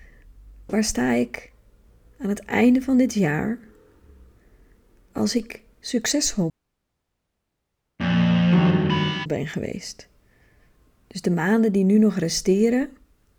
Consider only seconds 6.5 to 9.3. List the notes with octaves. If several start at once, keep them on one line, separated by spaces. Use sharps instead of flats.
F2 A#2
G2 D#3 F#3
C4 B5